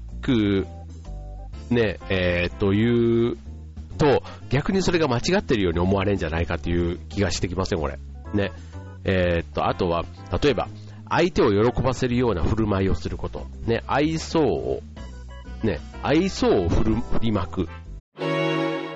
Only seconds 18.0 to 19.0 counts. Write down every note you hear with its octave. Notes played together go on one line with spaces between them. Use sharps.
D#3 C#4 E4 F#4 A#4 C#5